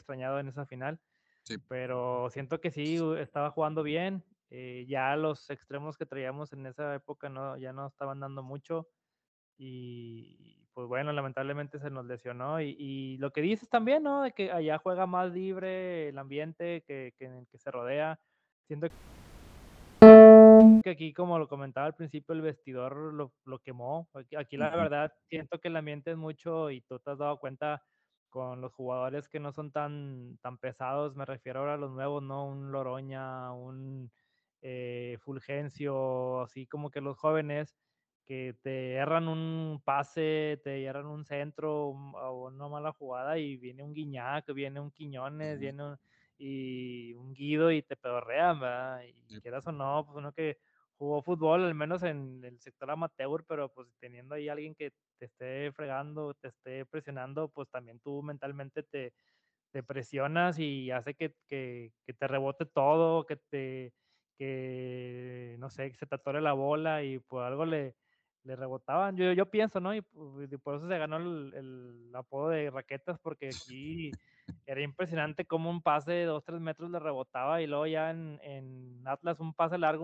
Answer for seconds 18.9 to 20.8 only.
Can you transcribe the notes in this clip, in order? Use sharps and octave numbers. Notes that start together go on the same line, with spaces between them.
A3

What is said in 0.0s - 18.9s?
extrañado en esa final. Sí. Pero siento que sí, estaba jugando bien. Eh, ya los extremos que traíamos en esa época no, ya no estaban dando mucho. Y pues bueno, lamentablemente se nos lesionó. Y, lo que dices también, ¿no? De que allá juega más libre el ambiente que, que en el que se rodea. siento